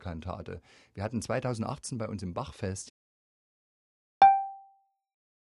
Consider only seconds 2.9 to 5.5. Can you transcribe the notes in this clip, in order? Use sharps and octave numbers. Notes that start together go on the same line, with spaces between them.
G5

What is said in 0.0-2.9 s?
Kantate. Wir hatten 2018 bei uns im Bachfest